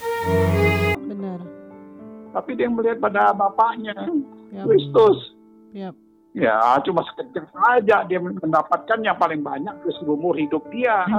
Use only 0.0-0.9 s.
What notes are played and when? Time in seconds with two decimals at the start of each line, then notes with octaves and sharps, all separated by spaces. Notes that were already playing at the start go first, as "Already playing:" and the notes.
Already playing: A#4
0.22 F#2 E3
0.53 G#4